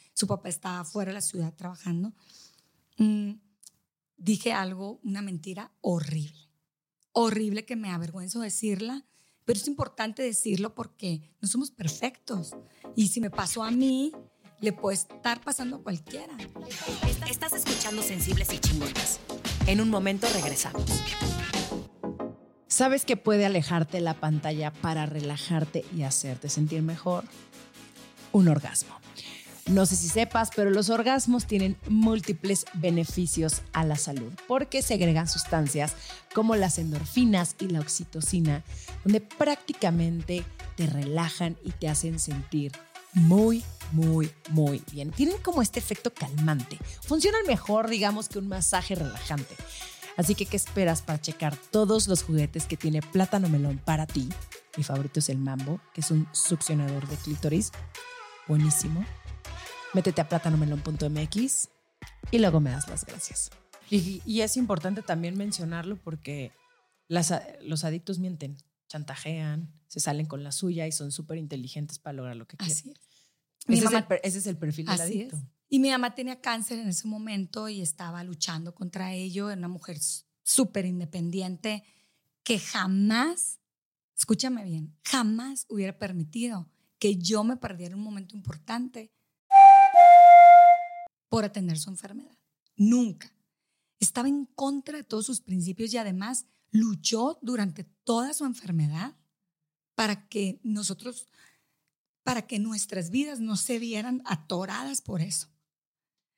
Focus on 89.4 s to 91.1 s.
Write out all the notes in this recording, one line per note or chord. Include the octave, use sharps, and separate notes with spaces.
G5
F5